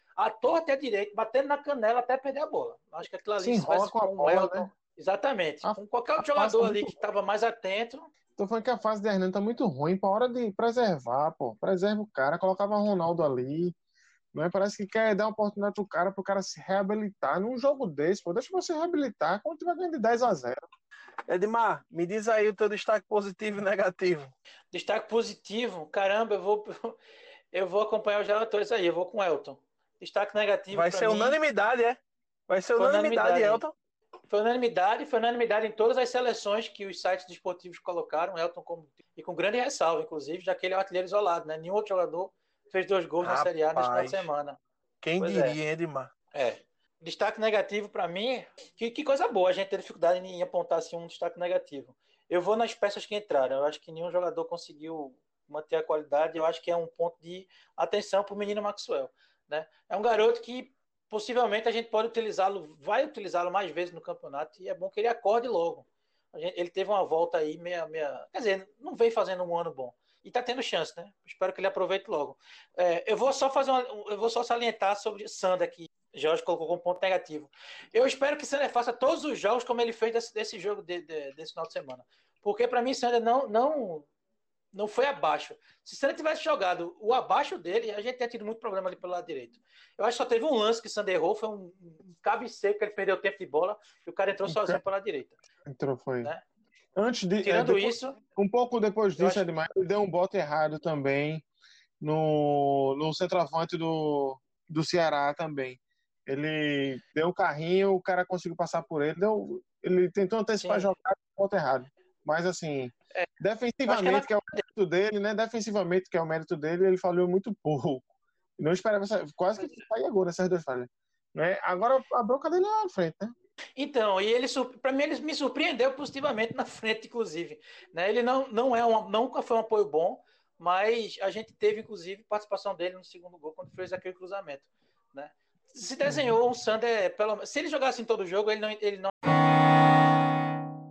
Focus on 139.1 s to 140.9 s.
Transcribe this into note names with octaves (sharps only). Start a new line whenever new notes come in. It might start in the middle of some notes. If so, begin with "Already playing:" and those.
D#3 B3 C#4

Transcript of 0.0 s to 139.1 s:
a torre até direito, batendo na canela até perder a bola. Acho que aquilo ali Sim, vai com a bola, né? Exatamente. A, com qualquer outro jogador ali muito... que estava mais atento. Tô falando que a fase de Hernani tá muito ruim, para hora de preservar, pô. Preserva o cara, colocava Ronaldo ali, é Parece que quer dar uma oportunidade pro cara, pro cara se reabilitar num jogo desse, pô. Deixa você reabilitar quando tiver ganhando de 10 a 0. Edmar, me diz aí o teu destaque positivo e negativo. Destaque positivo, caramba, eu vou eu vou acompanhar os relatores aí, eu vou com o Elton. Destaque negativo. Vai ser mim, unanimidade, é? Vai ser unanimidade, unanimidade, Elton. Foi unanimidade, foi unanimidade em todas as seleções que os sites desportivos colocaram, Elton como, e com grande ressalva, inclusive, já que ele é um artilheiro isolado, né? Nenhum outro jogador fez dois gols Rapaz, na Série A final de semana. Quem pois diria, é. Edmar? É. Destaque negativo para mim, que, que, coisa boa a gente ter dificuldade em apontar assim, um destaque negativo. Eu vou nas peças que entraram. Eu acho que nenhum jogador conseguiu manter a qualidade. Eu acho que é um ponto de atenção para o menino Maxwell. Né? É um garoto que possivelmente a gente pode utilizá-lo, vai utilizá-lo mais vezes no campeonato e é bom que ele acorde logo. Gente, ele teve uma volta aí meia, meia. Quer dizer, não vem fazendo um ano bom e tá tendo chance, né? Espero que ele aproveite logo. É, eu vou só fazer uma, eu vou só salientar sobre Sander aqui. Jorge colocou como ponto negativo. Eu espero que Sander faça todos os jogos como ele fez desse, desse jogo de, de, desse final de semana. Porque para mim Sander não, não, não foi abaixo. Se Sander tivesse jogado o abaixo dele, a gente teria tido muito problema ali pelo lado direito. Eu acho que só teve um lance que Sander errou, foi um, um cabe seco, que ele perdeu tempo de bola e o cara entrou sozinho pela direita. Entrou, foi. Né? Antes de. Tirando é, depois, isso. Um pouco depois disso, acho... Edmar, ele deu um bote errado também no, no centroavante do, do Ceará também. Ele deu um carrinho, o cara conseguiu passar por ele, deu, ele tentou antecipar a jogada, bote errado. Mas assim, é, defensivamente, que, é o mérito dele, né? Defensivamente, que é o mérito dele, ele falhou muito pouco. Não esperava quase que saia agora essas duas falhas. Né? Agora a bronca dele é na frente, né? Então, e ele para mim ele me surpreendeu positivamente na frente, inclusive. Né? Ele não, não é um, nunca foi um apoio bom, mas a gente teve, inclusive, participação dele no segundo gol quando fez aquele cruzamento. Né? Se desenhou um Sander, pelo, se ele jogasse em todo jogo, ele não, ele não